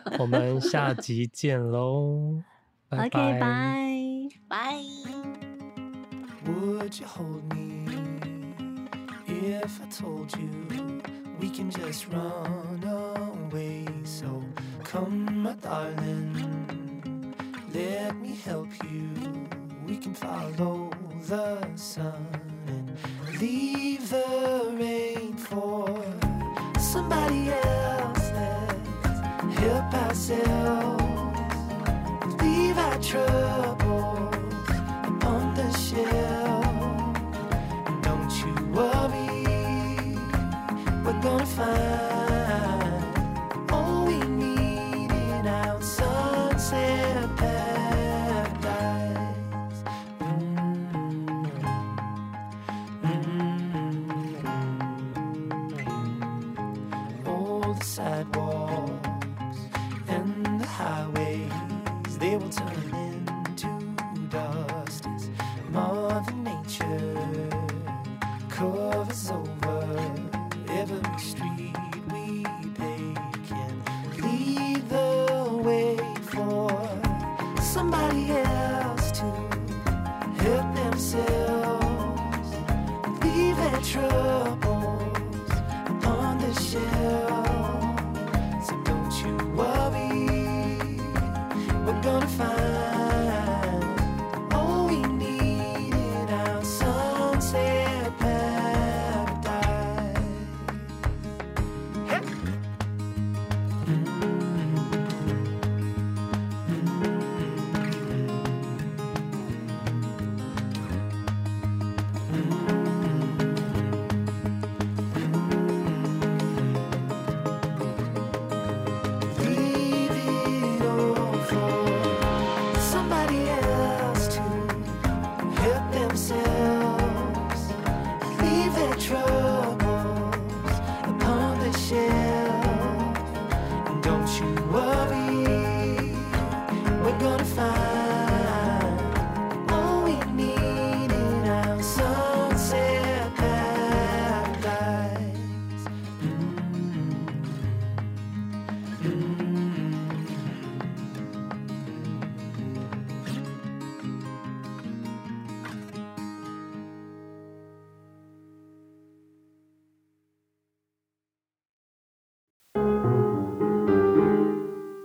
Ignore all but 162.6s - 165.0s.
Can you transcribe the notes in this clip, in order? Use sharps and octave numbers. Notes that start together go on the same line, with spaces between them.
C#2 G#4
B2 G#3
G2
D#3 G#3
G2 G4
D#3 G#3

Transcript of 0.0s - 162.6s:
我们下集见喽，拜拜。拜拜。The sun and leave the rain for somebody else. Let's help ourselves. Leave our troubles